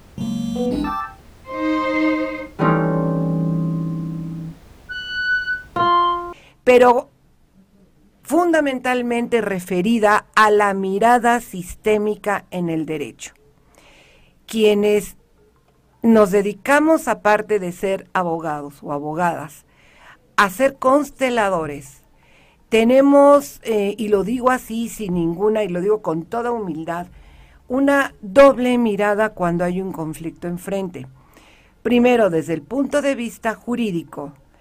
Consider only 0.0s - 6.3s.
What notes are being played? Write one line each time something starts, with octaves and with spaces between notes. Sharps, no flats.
C#2 F#3 A#3
B3
A#1 E3 G#3 C4 D4
G5 A5 D6 E6 A6
D#4 C5
E3 G3 A3 C4 C#4 D#4
F#6
F4 C6